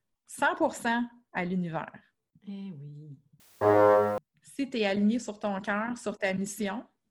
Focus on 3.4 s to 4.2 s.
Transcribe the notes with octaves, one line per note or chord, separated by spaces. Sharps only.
G#2